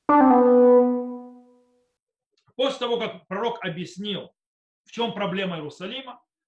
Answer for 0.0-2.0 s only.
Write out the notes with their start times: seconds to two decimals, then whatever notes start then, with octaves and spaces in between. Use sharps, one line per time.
0.09 D4
0.21 C4
0.30 B3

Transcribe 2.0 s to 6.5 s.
После того, как пророк объяснил, в чем проблема Иерусалима,